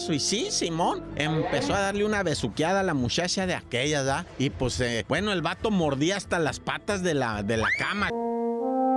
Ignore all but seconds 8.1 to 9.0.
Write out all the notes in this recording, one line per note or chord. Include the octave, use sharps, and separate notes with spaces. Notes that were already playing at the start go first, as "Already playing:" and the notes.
Already playing: A#3
C4